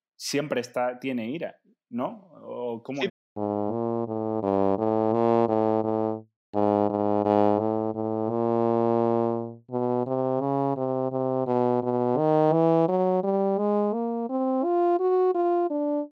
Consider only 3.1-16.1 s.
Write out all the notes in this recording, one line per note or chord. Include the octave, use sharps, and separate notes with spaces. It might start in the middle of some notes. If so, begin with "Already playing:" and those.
G#2
A#2
A2
G2
A2
A#2
A2
A2
G#2
G#2
G#2
A2
A2
A#2
B2
C3
C#3
C3
C3
B2
B2
D#3
E3
F#3
G3
G#3
A#3
C4
F4
F#4
F4
D4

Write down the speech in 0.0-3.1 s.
siempre está, tiene ira, ¿no? ¿O cómo Sí, es?